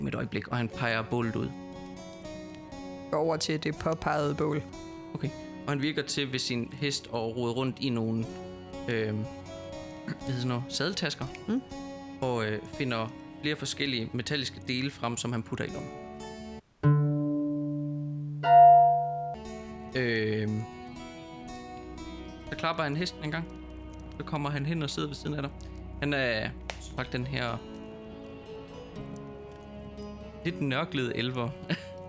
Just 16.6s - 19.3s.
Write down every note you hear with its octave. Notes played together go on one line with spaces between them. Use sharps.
D3
B4 F5 A5 A#5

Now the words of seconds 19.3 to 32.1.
Øh, så klapper han hesten en gang. Så kommer han hen og sidder ved siden af dig. Han er sagt den her lidt nørklede elver.